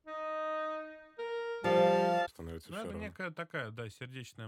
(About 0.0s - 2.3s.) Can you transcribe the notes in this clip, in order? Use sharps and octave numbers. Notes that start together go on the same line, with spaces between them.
D#4
A#4
F3 G3 F4 F5 A5